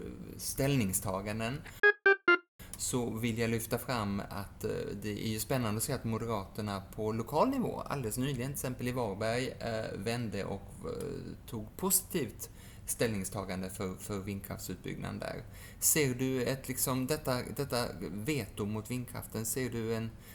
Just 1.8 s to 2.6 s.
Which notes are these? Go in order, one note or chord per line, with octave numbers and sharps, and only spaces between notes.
G#4
G4
F4